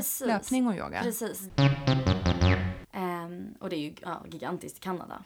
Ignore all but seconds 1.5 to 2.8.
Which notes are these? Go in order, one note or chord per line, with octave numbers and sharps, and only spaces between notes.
C#3
C3
F#2
F2
F2
F#2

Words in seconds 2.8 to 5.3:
Ehm, och det är ju ja, gigantiskt i Kanada.